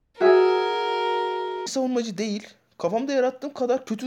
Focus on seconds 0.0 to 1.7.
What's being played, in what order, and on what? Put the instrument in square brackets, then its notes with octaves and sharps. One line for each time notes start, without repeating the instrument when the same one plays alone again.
[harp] F#4 G#4 E5 [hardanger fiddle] A#4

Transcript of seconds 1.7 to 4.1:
savunmacı değil. Kafamda yarattığım kadar kötü